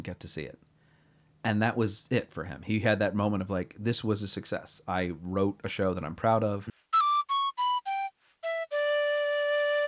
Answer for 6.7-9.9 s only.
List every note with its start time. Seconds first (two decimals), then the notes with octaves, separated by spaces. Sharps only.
6.93 E6
7.01 D6
7.29 C#6
7.58 B5
7.86 G5
8.43 E5
8.71 D5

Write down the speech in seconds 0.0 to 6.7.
get to see it. And that was it for him. He had that moment of like, this was a success. I wrote a show that I'm proud of.